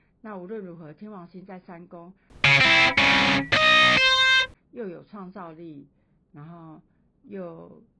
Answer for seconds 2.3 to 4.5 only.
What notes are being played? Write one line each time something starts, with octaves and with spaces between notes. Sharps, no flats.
C#3
C4 E4
C2 C#3
B1 D#5
C5